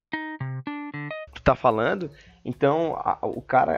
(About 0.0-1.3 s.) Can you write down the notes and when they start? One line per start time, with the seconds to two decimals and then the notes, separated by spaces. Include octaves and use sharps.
0.13 D#4
0.40 C3
0.67 D4
0.94 D3
1.11 D#5